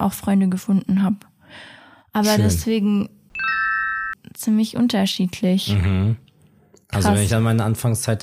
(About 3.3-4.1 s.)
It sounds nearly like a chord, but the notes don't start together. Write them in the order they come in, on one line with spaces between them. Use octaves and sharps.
E7 G6 E6 A#6 A6